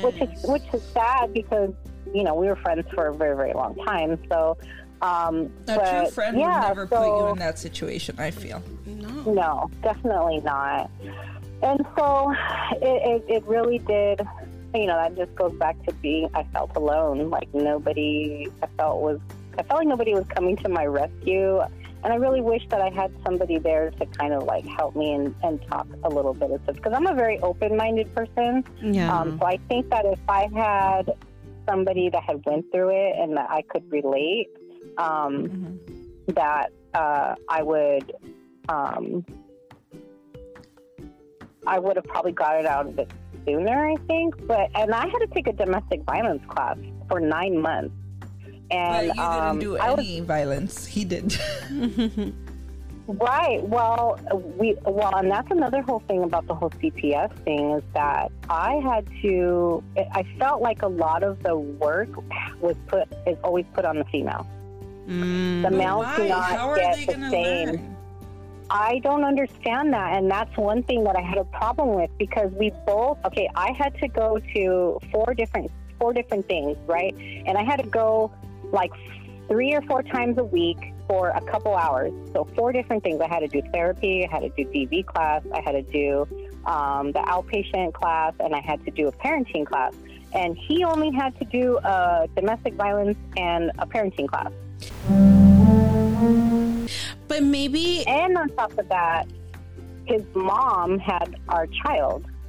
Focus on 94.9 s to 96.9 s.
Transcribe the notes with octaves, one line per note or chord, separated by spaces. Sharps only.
F1 F2 C3 G3
A3
A#3